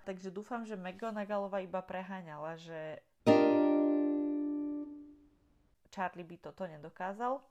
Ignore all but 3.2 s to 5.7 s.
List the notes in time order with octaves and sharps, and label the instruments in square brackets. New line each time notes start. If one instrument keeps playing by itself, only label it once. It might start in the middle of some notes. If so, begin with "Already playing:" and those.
[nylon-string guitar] D4 F4 G4 A#4 D#5